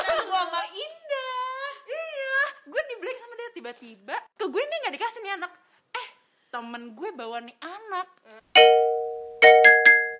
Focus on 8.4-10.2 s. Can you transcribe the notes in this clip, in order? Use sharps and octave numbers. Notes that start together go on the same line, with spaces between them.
A#4 D#5 F#5 D#7 F#7
A#4 D#5 F#5 A#6 C#7
G#6 C7
G#6 C7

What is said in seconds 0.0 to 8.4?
Gua sama Indah. Iya, gue di blank sama dia tiba-tiba. Ke gue nih nggak dikasih nih anak. Temen gue bawa nih anak.